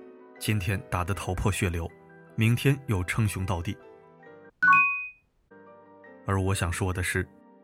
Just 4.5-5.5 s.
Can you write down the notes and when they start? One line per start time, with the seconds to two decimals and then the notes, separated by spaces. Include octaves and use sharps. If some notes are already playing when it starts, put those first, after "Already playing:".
4.63 F#6
4.68 C#6
4.73 D#7